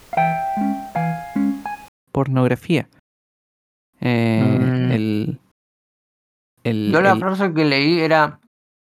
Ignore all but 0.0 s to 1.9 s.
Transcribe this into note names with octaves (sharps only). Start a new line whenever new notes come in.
F5
E3 E5 G5
G#3 C#4
E3 F5 G#5
G#3 C#4
G#5